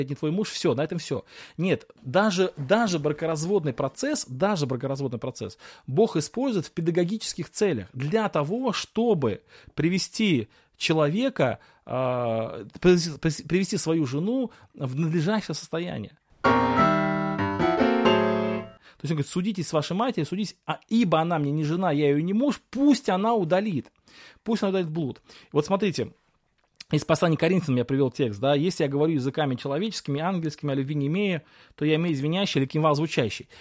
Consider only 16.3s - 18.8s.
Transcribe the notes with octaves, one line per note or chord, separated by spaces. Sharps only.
A#1 E2 C4 A#4 C#6 F6
D#3 G3 E5 E6
G2
F3 E4 F#5
A#3 C4 F#4 A4
A2 F#3 G#4 C5 A5 F7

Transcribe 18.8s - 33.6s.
То есть он говорит, судитесь с вашей матерью, судитесь, а ибо она мне не жена, я ее не муж, пусть она удалит. Пусть она удалит блуд. Вот смотрите, из послания Коринфянам я привел текст, да, если я говорю языками человеческими, ангельскими, а любви не имею, то я имею звенящий или кимвал звучащий.